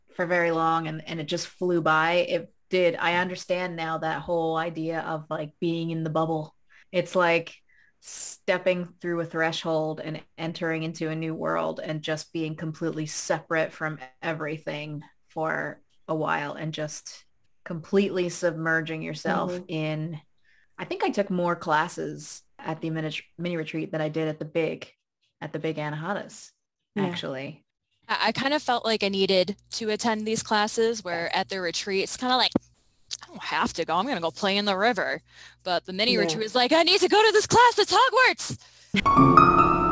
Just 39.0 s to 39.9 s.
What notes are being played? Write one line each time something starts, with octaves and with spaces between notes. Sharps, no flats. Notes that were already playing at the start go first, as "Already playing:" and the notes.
C#6
F2 C#3 F3 D6
D#6
E6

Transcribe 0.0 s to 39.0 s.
for very long and, and it just flew by, it did. I understand now that whole idea of like being in the bubble. It's like stepping through a threshold and entering into a new world and just being completely separate from everything for a while and just completely submerging yourself Mhm. in I think I took more classes at the mini, mini retreat than I did at the big at the big Anahatas Yeah. actually. I, I kind of felt like I needed to attend these classes where at the retreat, it's kind of like, I don't have to go. I'm going to go play in the river. But the mini Yeah. retreat is like, I need to go to this class. It's Hogwarts.